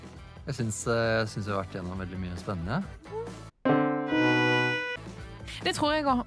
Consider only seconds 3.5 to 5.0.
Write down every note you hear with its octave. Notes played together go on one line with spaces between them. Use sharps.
D3 C4
B2 D#4 B4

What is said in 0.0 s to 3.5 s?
Jeg syns, eh, vi har vært gjennom veldig mye spennende.